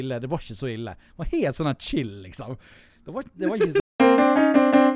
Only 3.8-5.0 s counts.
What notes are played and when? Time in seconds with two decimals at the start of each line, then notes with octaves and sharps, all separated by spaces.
4.00 A#3 C4
4.18 C4 D4
4.36 C#4 D#4
4.54 C4 D4
4.73 C4 D4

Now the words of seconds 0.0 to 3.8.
ille. Det var ikke så ille. Det var helt sånn chill, liksom. Det var, det var ikke